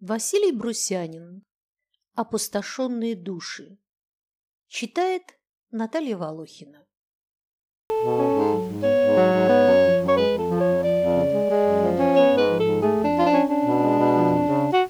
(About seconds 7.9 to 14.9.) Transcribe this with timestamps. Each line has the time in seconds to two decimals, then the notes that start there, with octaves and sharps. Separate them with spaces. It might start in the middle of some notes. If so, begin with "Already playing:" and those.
Already playing: A4
8.00 B2
8.17 C#4
8.33 G#2
8.49 F#3
8.66 G#2
8.83 B3 C#5
9.00 G#2
9.16 F#3
9.33 G#2
9.49 B3
9.66 F#2
9.83 F3
10.00 F#2
10.08 C#5
10.17 G#3 B4
10.33 F2
10.39 A4
10.50 F3
10.61 C#5
10.67 F2
10.82 F3 D5
11.00 F2
11.16 C#3
11.33 G#3
11.49 G#3
11.66 F#2
11.83 F3
11.99 C#4
12.15 B3 C#5
12.33 G#2
12.38 B4
12.49 F3
12.60 A4
12.65 G#2
12.82 A3 G#4
12.98 F2
13.05 D4
13.16 F3 F4
13.26 D4
13.32 C#4
13.49 C#4 D4
13.65 B2
13.82 G#3
13.99 B2
14.15 F3
14.32 F2
14.49 C#3
14.73 F#4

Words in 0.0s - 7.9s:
Василий Брусянин. Опустошенные души. Читает Наталья Волохина.